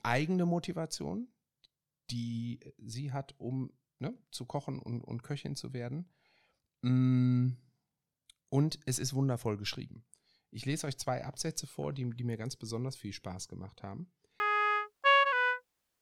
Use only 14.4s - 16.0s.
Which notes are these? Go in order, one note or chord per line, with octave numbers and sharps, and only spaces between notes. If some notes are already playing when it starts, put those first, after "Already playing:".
Already playing: G#4
C#5
C#5
B4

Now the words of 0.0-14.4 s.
eigene Motivation, die sie hat, um ne, zu kochen und, und Köchin zu werden. Mm, und es ist wundervoll geschrieben. Ich lese euch zwei Absätze vor, die, die mir ganz besonders viel Spaß gemacht haben.